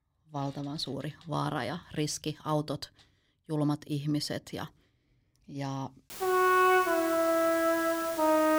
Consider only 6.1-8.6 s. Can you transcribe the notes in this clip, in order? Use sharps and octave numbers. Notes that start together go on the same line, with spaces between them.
F#4
E4
D#4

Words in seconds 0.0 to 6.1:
valtavan suuri vaara ja riski. Autot, julmat ihmiset ja, ja